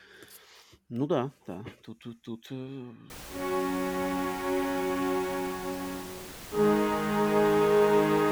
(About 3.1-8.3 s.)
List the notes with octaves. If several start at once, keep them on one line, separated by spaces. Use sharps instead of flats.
F#3 C#4 F#4
D#3 G#3 D#4 G#4